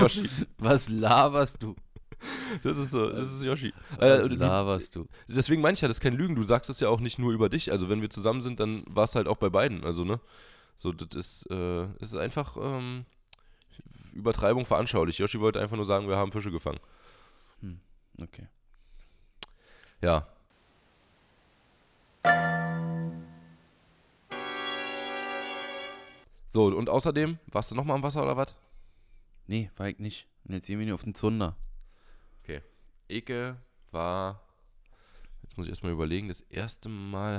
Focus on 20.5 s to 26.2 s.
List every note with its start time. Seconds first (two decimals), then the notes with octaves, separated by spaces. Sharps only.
22.25 E2 D5 F5 F6 A6
24.32 B2 D4 G4 C#5